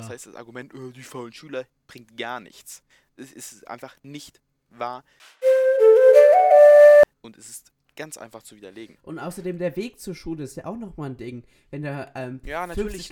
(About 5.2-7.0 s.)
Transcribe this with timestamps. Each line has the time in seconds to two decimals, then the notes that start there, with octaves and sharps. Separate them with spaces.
5.43 C5
5.79 A4
5.97 C5
6.14 D5
6.33 F#5
6.51 D5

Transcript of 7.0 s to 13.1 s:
und es ist ganz einfach zu widerlegen. Und außerdem der Weg zur Schule ist ja auch nochmal ein Ding. Wenn da ähm, Ja, 50 natürlich.